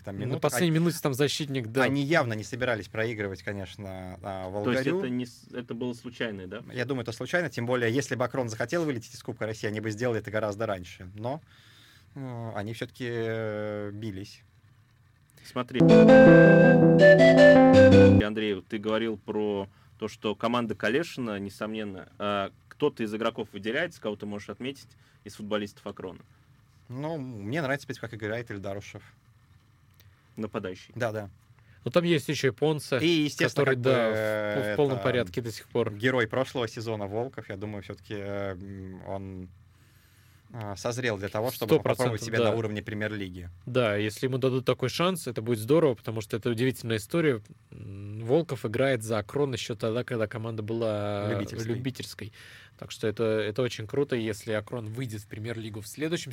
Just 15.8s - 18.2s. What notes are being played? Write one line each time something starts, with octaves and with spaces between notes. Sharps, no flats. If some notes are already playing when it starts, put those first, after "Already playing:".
Already playing: E3 C4
A3 B4
C4 C5
E3
G3
B3
E3
F#4 D5
C4 E5
C4 D5
C4
G2 C5
G2 B4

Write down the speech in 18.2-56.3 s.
Андрей, ты говорил про то, что команда Калешина, несомненно, кто-то из игроков выделяется, кого ты можешь отметить из футболистов Акрона, Ну, мне нравится, принципе, как играет Ильдарушев. нападающий. Да-да. Но там есть еще и Понце, И, естественно, который, как бы, да, в, в полном порядке до сих пор. Герой прошлого сезона Волков, я думаю, все-таки он э, созрел для того, чтобы 100%, попробовать себя да. на уровне премьер-лиги. Да, если ему дадут такой шанс, это будет здорово, потому что это удивительная история. Волков играет за Акрон еще тогда, когда команда была Любительской. любительской. Так что это, это очень круто. Если Акрон выйдет в премьер-лигу в следующем